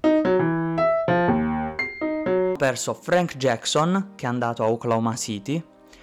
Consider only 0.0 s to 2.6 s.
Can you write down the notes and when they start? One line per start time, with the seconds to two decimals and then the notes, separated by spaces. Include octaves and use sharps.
0.04 D#4
0.25 F#3
0.39 E3
0.78 E5
1.08 F3
1.28 D#2
1.79 C7
2.01 D#4
2.26 F#3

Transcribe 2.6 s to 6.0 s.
perso Frank Jackson che è andato a Oklahoma City,